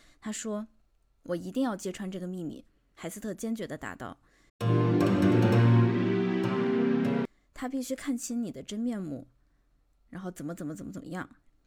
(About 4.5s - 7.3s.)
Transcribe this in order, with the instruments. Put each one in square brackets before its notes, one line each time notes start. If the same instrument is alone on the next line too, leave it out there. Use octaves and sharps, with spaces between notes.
[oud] A#2 [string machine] E3 G3 B3 D4 F4
[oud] G2
F#2
[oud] G2 [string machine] A#2 F3 A#3 C#4 F#4
[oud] A2
A2
A#2
[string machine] F#3 B3 E4 G4
[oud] C3 [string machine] E3 G3 A#3
[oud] C#3